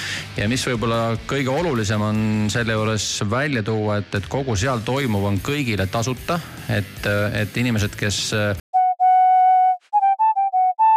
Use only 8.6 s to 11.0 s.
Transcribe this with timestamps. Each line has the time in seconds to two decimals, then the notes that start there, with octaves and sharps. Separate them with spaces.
8.74 F#5
8.99 F#5
9.93 G#5
10.01 G5
10.19 A5
10.36 G5
10.53 F#5
10.79 A5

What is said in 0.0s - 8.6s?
ja mis võib-olla kõige olulisem on selle juures välja tuua, et, et kogu seal toimuv on kõigile tasuta. et, et inimesed, kes,